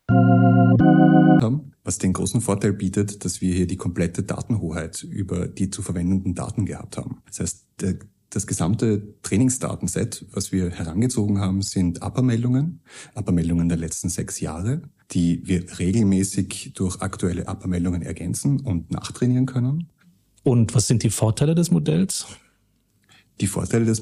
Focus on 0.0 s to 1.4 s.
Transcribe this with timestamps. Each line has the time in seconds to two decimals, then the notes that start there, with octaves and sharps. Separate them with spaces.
0.09 A#2 F#3 C4 F5
0.79 D#3 F#3 C4 D#4 F#5